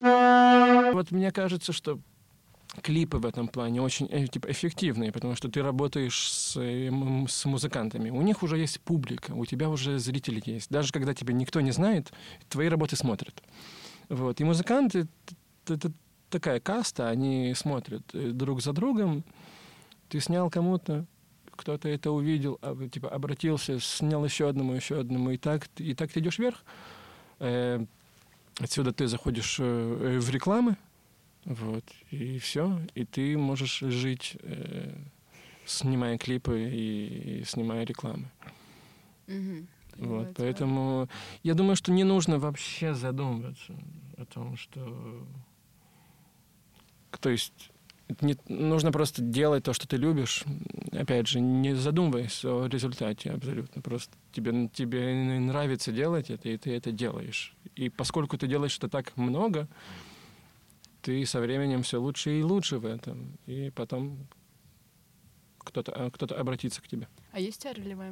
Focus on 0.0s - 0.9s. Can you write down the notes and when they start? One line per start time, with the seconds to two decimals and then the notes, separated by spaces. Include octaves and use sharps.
0.04 B3